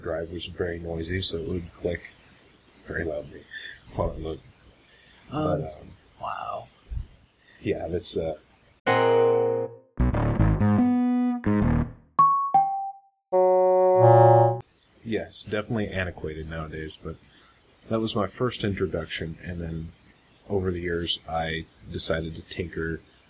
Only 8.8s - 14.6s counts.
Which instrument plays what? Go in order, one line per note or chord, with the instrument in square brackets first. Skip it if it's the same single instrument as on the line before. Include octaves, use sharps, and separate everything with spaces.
[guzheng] A#2 C4 G#4 D#5 F#5
[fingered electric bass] B1
D1
G#1
G#2
B3
G#2
D#1
[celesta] C#6
G5
[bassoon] F#3
[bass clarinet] A#2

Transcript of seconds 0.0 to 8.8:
drive was very noisy, so it would click very loudly while loaded. Um, but um, wow. yeah, that's uh,